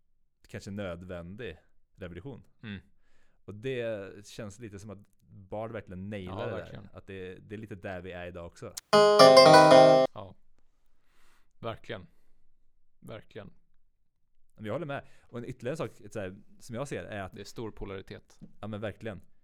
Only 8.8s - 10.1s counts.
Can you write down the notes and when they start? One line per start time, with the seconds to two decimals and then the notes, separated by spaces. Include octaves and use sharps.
8.93 G#3
9.19 C3 D5
9.37 C5
9.46 D#3
9.54 B4
9.71 C3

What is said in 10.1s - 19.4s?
Ja, verkligen. Verkligen. Men jag håller med. Och en ytterligare sak här, som jag ser är att Det är stor polaritet. Ja men verkligen.